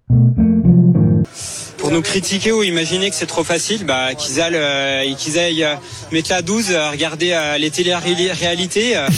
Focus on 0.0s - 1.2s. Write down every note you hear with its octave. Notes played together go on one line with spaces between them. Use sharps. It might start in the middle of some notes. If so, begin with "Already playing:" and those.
B2 A3
F2 A3 A#3
C3 F3 F#3 G#3
F#2 A2 D#3 F3